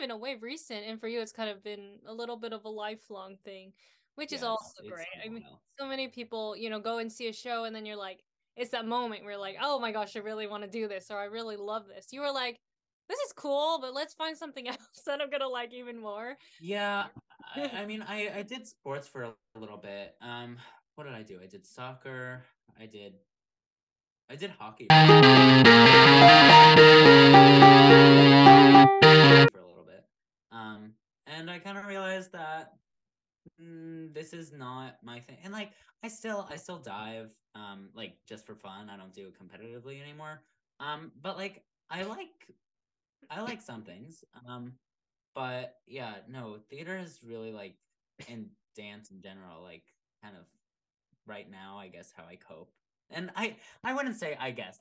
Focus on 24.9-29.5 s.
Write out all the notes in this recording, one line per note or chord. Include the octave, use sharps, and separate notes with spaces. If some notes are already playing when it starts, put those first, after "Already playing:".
Already playing: D#3 G5
G#4
C3
G#4
A#2 A#4
C3
A#4
C#3
F5
D#3
C#3
D#3 A#5
D#3 A#4
C#3 A#4
G4
G4
A#4
F5
G4
G4
D#3 A#4
C#3
A#4